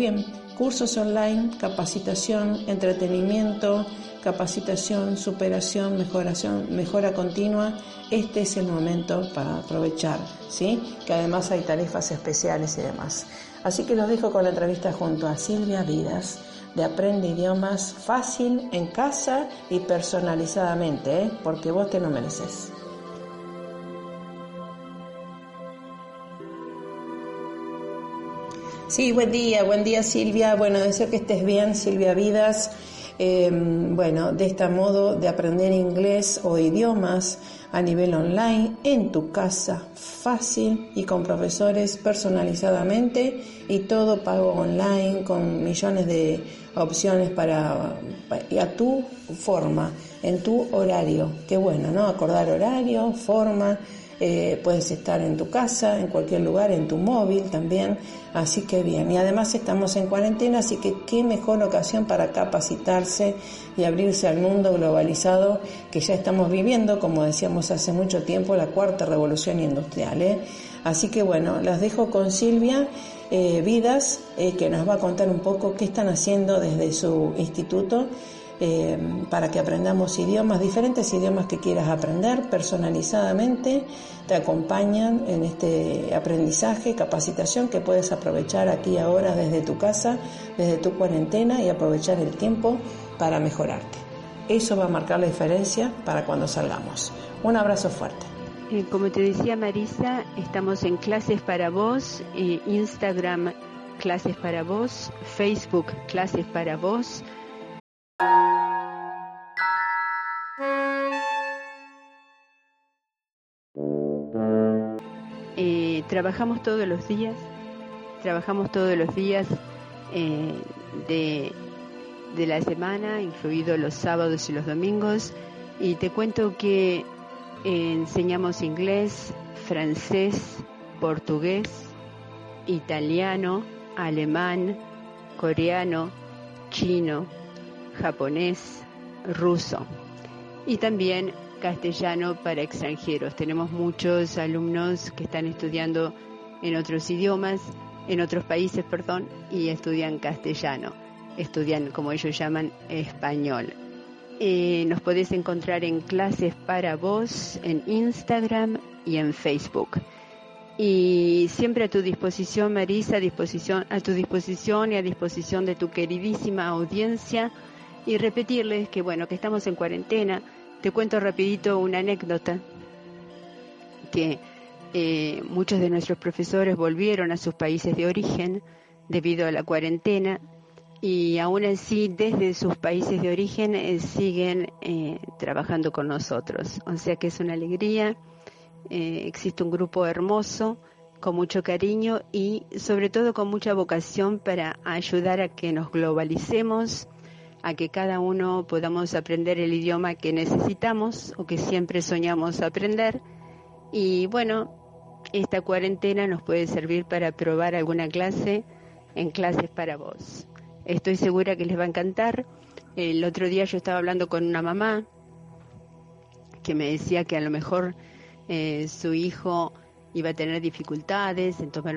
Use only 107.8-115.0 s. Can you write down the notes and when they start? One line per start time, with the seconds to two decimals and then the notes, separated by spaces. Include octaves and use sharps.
108.20 F3 F#5 G#5 A#5
109.57 A#5 E6 F#6 G#6 B6
109.77 A6
110.59 C#4
111.11 A5
113.76 D2
114.33 A2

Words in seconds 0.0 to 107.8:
bien, cursos online, capacitación, entretenimiento, capacitación, superación, mejoración, mejora continua, este es el momento para aprovechar, ¿sí? Que además hay tarifas especiales y demás. Así que los dejo con la entrevista junto a Silvia Vidas de Aprende Idiomas fácil en casa y personalizadamente, ¿eh? porque vos te lo mereces. Sí, buen día, buen día Silvia. Bueno, deseo que estés bien, Silvia Vidas. Em, bueno, de este modo de aprender inglés o idiomas a nivel online en tu casa, fácil y con profesores personalizadamente y todo pago online con millones de opciones para, a tu forma, en tu horario. Qué bueno, ¿no? Acordar horario, forma eh, puedes estar en tu casa, en cualquier lugar, en tu móvil también, así que bien. Y además estamos en cuarentena, así que qué mejor ocasión para capacitarse y abrirse al mundo globalizado que ya estamos viviendo, como decíamos hace mucho tiempo, la cuarta revolución industrial. ¿eh? Así que bueno, las dejo con Silvia eh, Vidas, que nos va a contar un poco qué están haciendo desde su instituto eh, para que aprendamos idiomas, diferentes idiomas que quieras aprender personalizadamente, te acompañan en este aprendizaje, capacitación que puedes aprovechar aquí ahora desde tu casa, desde tu cuarentena y aprovechar el tiempo para mejorarte. Eso va a marcar la diferencia para cuando salgamos. Un abrazo fuerte. Eh, como te decía Marisa, estamos en clases para vos, eh, Instagram clases para vos, Facebook clases para vos,